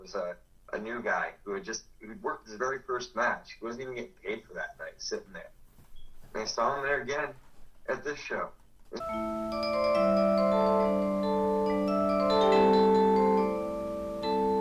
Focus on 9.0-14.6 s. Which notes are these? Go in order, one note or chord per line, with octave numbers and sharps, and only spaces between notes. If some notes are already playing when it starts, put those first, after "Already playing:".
Already playing: E5 E6
A3 E4
D5 D6
D5 D6
C5 C6
D5 D6
G3 E4 E5 E6
D5 D6
C5 C6
A4 A5
D6
C5 C6
G3 D4 D5 D6
C5 C6
A4 A5
G3 D4 D5 D6
E5 E6
D5 D6
C5 C6
A4 A5
G4 G5
G3 C4 E4 A4 A5
A4 A5
A4 A5
C5 C6
A3 E4 D5 D6
G3 C4 E4 A4 A5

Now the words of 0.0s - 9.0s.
was a, a new guy who had just who worked his very first match. He wasn't even getting paid for that night, sitting there. And I saw him there again at this show. And